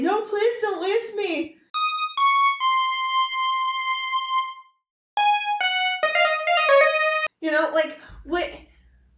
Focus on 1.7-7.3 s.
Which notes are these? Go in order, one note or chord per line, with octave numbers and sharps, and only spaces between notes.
D#6
C#6
C6
G#5
F#5
D#5
F5
D#5
F5
D#5
C#5
D#5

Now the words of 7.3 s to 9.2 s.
You know, like what